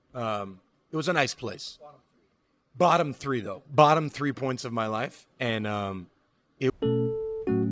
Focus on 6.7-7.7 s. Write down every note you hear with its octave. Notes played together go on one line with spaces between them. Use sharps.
B2 A3 C#4 A4
A2 F#3 A3 C#4 F#4